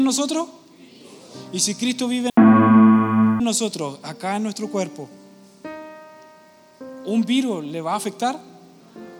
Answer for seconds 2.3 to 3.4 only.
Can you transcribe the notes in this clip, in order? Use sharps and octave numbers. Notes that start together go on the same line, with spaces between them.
A2